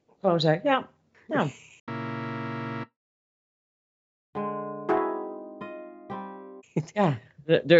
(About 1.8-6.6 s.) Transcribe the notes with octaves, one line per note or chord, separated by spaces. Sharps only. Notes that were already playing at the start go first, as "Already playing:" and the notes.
A#2 C#3 A#3 E4
D3 G#3
C4 D#4 E4 F#4 G#4
F4 D#5
G3 C4 G4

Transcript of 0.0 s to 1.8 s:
Gewoon zei ik, ja, nou,